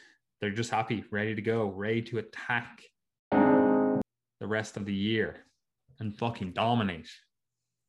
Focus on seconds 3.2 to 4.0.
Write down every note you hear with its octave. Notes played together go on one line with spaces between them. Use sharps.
G#3 C4 D4 D#4 G#4 F#5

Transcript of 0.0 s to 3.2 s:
they're just happy, ready to go, ready to attack